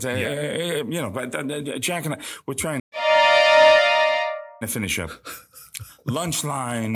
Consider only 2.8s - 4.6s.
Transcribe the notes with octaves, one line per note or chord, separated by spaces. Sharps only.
D5 D#5 F5 A#5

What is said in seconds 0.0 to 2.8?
uh, Yeah. uh, you know, but uh, uh, Jack and I, we're trying